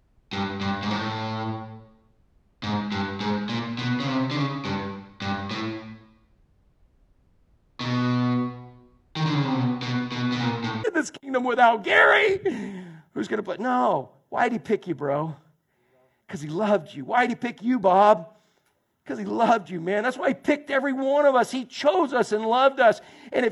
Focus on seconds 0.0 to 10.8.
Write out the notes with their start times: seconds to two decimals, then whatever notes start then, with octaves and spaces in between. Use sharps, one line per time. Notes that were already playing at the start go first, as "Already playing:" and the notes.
0.33 G2
0.61 G2
0.82 G#2
0.91 A2
2.63 G#2
2.92 G2
3.20 G#2
3.49 A#2
3.78 B2
4.00 C#3
4.07 C3
4.31 D3
4.36 C#3
4.65 G2
5.22 G2
5.51 A2
7.80 B2
9.16 D#3
9.26 D3
9.34 C#3
9.44 C3
9.53 B2
9.82 B2
10.12 B2
10.32 B2
10.40 A#2
10.64 A2